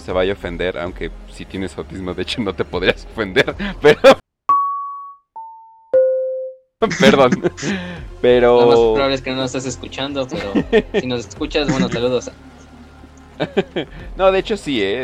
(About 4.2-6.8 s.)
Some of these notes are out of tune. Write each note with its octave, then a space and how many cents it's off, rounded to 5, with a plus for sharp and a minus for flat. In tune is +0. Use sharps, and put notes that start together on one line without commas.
C#6 +25
A5 +35
C5 -10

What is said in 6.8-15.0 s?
perdón, pero... Lo más probable es que no nos estés escuchando, pero si nos escuchas, bueno, saludos. no, de hecho sí, ¿eh?